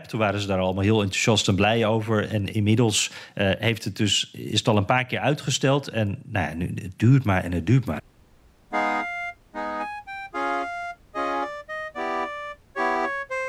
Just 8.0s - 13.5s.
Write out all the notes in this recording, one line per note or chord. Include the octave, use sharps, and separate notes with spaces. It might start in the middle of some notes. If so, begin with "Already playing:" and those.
G#3 B3 D#4 G#4 F5
G#3 B3 D#4 G#4
G#5
G5
C#4 F4 G#4 F5
C#4 F4 G#4 D#5
D5
D#5
B3 E4 G4 D5
B3 E4 G4 C#5
C#5
C5